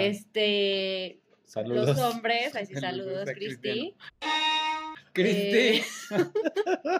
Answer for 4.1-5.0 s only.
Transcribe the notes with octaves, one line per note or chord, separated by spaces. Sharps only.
D#4